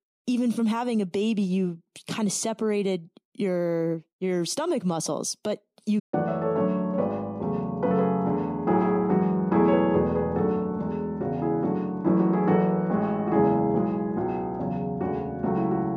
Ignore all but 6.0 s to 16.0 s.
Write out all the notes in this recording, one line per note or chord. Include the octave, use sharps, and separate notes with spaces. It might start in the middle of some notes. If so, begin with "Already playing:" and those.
F#1 F#2 E3 A3 D5 F#5
C#5 E5
A4 C#5
F#2 D3 A3 C#5 E5
C#5
G#1 G#2 G#3 B4 D5
E2 C#3 F#3 A3
F#2 C#3 F#3 A3 B4
A4
G#4 B4
E2 D3 A3
B1 A2 F#3 E4 G#4
E4 G#4
F#2 E3 G#3 F#4
E2 B2 F#3 A3 E4 G#4
C#5
G#4 B4
E1 E2 B2 A3 G#4 B4
G#4 B4
G#1 F#2 D3 A3 F#4 A4
E2 D3 G#3
E1 E2 C#3 F#4
E4 G#4
F#2 D3 A3 F#4
F#1 F#2 E3 A3 E4
F#4
E4 G#4
F#1 F#2 E3 F#4 A4
A1 A2 G#3
F#4
F#1 E2 C#3 G#3 E4 G#4
B1 B2 G#3
C#2 B2 F#3
E2 C#3 F#3
E1 D2 C#3 F#4
C#2 C#3 F#3 A3 F#4
E4
F#4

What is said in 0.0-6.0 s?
even from having a baby, you kind of separated your, your stomach muscles, but you